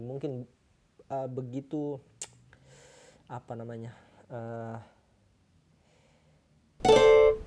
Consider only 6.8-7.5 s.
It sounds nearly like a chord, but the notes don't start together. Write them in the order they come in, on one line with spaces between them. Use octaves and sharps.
F#5 A4 D5 C5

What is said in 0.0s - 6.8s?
Mungkin uh, begitu apa namanya uh,